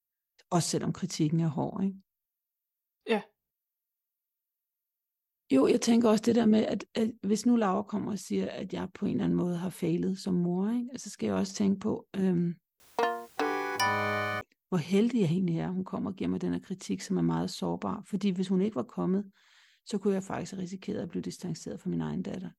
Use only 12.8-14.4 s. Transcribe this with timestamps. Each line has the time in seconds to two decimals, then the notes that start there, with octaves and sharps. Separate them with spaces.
12.99 A#3 F4
13.39 D3 F#4 G4 B4 G#5
13.80 G#2 G#3 D5 D#5 F#5 G5 B5 A6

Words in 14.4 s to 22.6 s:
hvor heldig jeg egentlig er, hun kommer og giver mig den her kritik, som er meget sårbar. Fordi hvis hun ikke var kommet, så kunne jeg faktisk have risikeret at blive distanceret fra min egen datter.